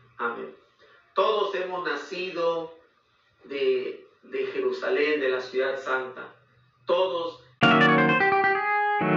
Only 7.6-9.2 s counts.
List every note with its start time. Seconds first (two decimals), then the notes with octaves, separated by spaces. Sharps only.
7.63 D#3 F#3 A#3 C#4 F5
7.71 E5
7.81 D5
7.89 C#5
7.98 C5
8.09 C5
8.20 G4
8.32 G4
8.44 G4
8.55 G#4
9.01 D#3 F#3 A3